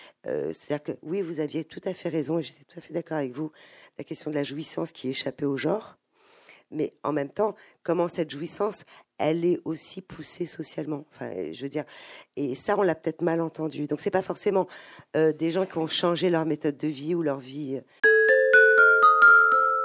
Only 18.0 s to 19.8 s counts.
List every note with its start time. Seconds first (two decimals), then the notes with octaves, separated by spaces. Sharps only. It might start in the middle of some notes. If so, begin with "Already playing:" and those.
18.04 A4 G#6
18.29 C5 A6
18.53 A4 F#6
18.78 D#5 F6
19.03 A4 D#6
19.22 F6
19.28 A4 E6
19.52 C5 E6